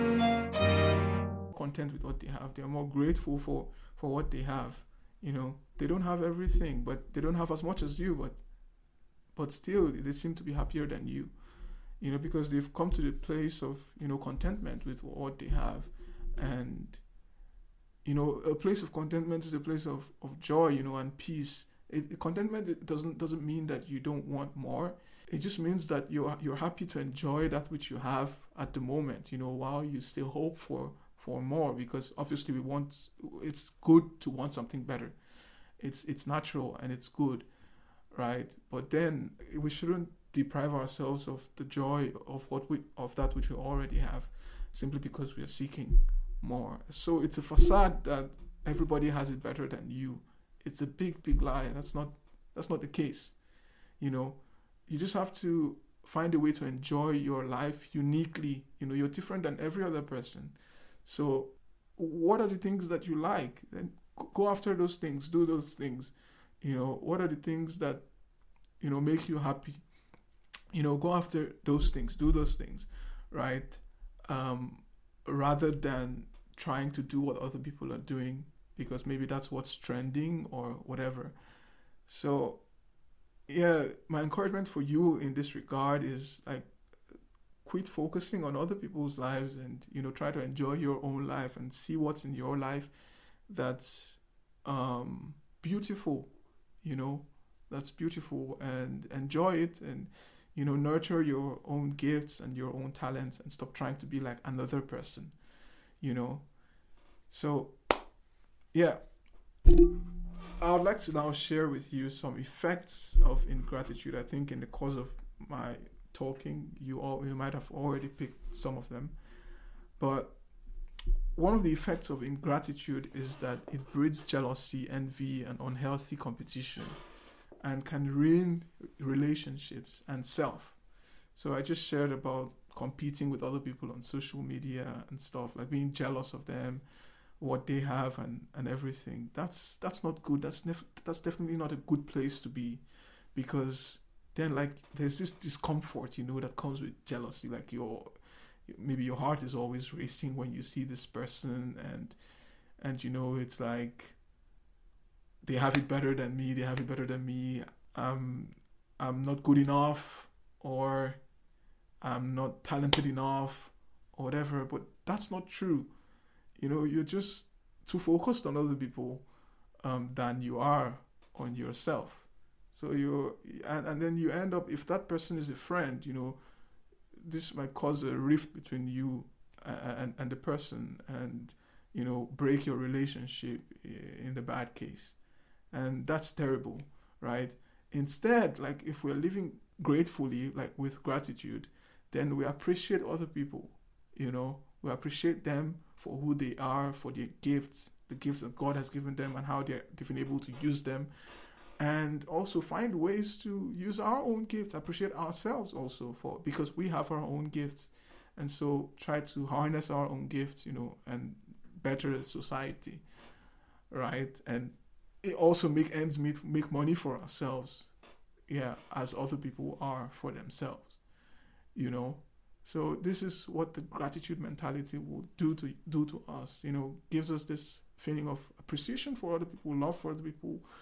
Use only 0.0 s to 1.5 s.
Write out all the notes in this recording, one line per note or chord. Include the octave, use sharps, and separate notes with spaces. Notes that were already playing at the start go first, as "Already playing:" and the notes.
Already playing: E2 C#3 F#3 A#3
F5
F#2 D#3 G3 A#3 D#5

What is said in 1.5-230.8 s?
content with what they have. They are more grateful for, for what they have you know they don't have everything but they don't have as much as you but but still they seem to be happier than you you know because they've come to the place of you know contentment with what they have and you know a place of contentment is a place of, of joy you know and peace. It, contentment it doesn't doesn't mean that you don't want more. It just means that you're you're happy to enjoy that which you have at the moment you know while you still hope for for more because obviously we want it's good to want something better. It's it's natural and it's good right? But then we shouldn't deprive ourselves of the joy of what we of that which we already have simply because we are seeking more so it's a facade that everybody has it better than you it's a big big lie that's not that's not the case you know you just have to find a way to enjoy your life uniquely you know you're different than every other person so, what are the things that you like? Then go after those things, do those things. You know, what are the things that, you know, make you happy? You know, go after those things, do those things, right? Um, rather than trying to do what other people are doing because maybe that's what's trending or whatever. So, yeah, my encouragement for you in this regard is like quit focusing on other people's lives and you know try to enjoy your own life and see what's in your life that's um, beautiful you know that's beautiful and enjoy it and you know nurture your own gifts and your own talents and stop trying to be like another person you know so yeah i would like to now share with you some effects of ingratitude i think in the course of my talking, you all you might have already picked some of them. But one of the effects of ingratitude is that it breeds jealousy, envy, and unhealthy competition, and can ruin relationships and self. So I just shared about competing with other people on social media and stuff, like being jealous of them, what they have, and and everything. That's that's not good. That's nef- that's definitely not a good place to be, because then like there's this discomfort you know that comes with jealousy like your maybe your heart is always racing when you see this person and and you know it's like they have it better than me they have it better than me i'm i'm not good enough or i'm not talented enough or whatever but that's not true you know you're just too focused on other people um, than you are on yourself. So you and, and then you end up if that person is a friend, you know, this might cause a rift between you and and the person and you know break your relationship in the bad case. And that's terrible right? Instead like if we're living gratefully like with gratitude then we appreciate other people you know? We appreciate them for who they are for their gifts the gifts that god has given them and how they're, they've been able to use them. And also find ways to use our own gifts appreciate ourselves also for because we have our own gifts. And so try to harness our own gifts you know and better society right? And it also make ends meet make money for ourselves yeah, as other people are for themselves. You know, so this is what the gratitude mentality will do to do to us. You know, gives us this feeling of appreciation for other people, love for other people.